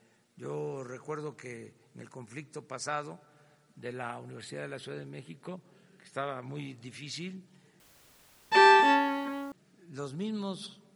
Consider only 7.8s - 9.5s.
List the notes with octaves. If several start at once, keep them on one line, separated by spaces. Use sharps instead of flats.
G4 A5
C#4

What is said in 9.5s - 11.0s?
los mismos